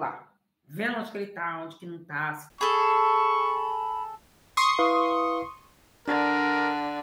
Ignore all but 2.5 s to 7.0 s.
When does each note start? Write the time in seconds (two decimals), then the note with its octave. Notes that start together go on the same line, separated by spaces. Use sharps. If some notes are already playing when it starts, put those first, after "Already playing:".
2.61 G#4 A4 B5 C#6
4.57 C6 C#6 D#6
4.79 E4 B4 F5
6.07 D3 D4 A#4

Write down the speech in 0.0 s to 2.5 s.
lá, vendo onde que ele tá, onde que não tá, se